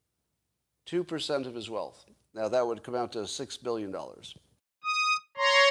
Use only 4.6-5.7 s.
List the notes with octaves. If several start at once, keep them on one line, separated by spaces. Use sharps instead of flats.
D#6
C#5 A#5 C6